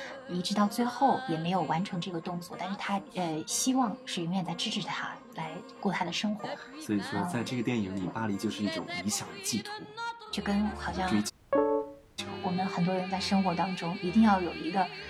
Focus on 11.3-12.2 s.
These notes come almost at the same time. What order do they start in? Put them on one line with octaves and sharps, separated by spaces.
C#5 D4 A4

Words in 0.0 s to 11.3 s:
一直到最后也没有完成这个动作，但是他呃希望是永远在支持他来过他的生活，所以说，在这个电影里，巴黎就是一种理想的寄托。就跟好像